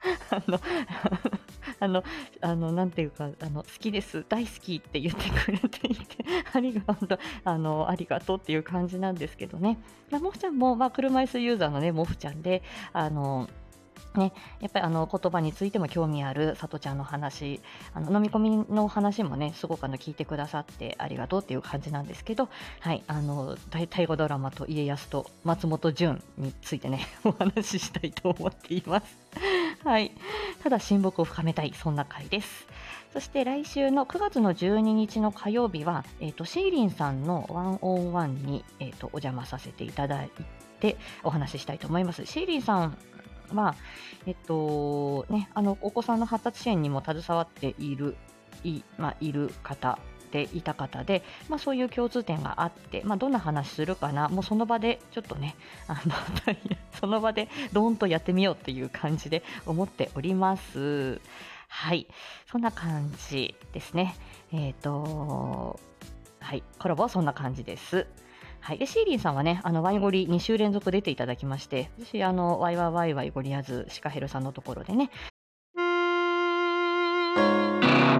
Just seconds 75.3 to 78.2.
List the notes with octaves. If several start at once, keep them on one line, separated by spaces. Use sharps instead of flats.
F4
G#2 C#5
C#3 B3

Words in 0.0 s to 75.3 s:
あの、あの、あの、なんていうか、あの、好きです、大好きって言ってくれていて、 ありがとう、あの、ありがとうっていう感じなんですけどね。まあ、モフちゃんも、まあ、車椅子ユーザーのね、モフちゃんで、あの、ね、やっぱりあの言葉についても興味あるさとちゃんの話、あの飲み込みの話もね、すごくあの聞いてくださってありがとうっていう感じなんですけど、はい、あの、大大河ドラマと家康と松本潤についてね、 お話ししたいと思っています。はい。ただ親睦を深めたい、そんな回です。そして来週の9月の12日の火曜日は、えっ、と、シーリンさんのワンオンワンに、えっ、と、お邪魔させていただい て、お話ししたいと思います。シーリンさんは、えっと、ね、あの、お子さんの発達支援にも携わっている、い、まあ、いる方でいた方で、まあ、そういう共通点があって、まあ、どんな話するかな、もうその場でちょっとね、あの、その場でドーンとやってみようっていう感じで思っております。はい。そんな感じですね。えっ、と、はい。コラボはそんな感じです。はい。で、シーリンさんはね、あの、ワイゴリ2週連続出ていただきまして、私、あの、ワイワイワイワイゴリアズシカヘルさんのところでね、